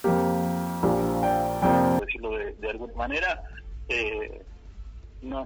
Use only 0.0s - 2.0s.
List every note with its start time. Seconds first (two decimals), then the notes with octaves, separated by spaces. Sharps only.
0.04 F2 F3 A#3 G4
0.83 A#1 A#2 F3 A#3 G4 C5
1.23 D5 G5
1.62 F2 C3 F3 A#3 D5 G5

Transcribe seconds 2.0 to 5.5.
decirlo de, alguna manera, eh, no,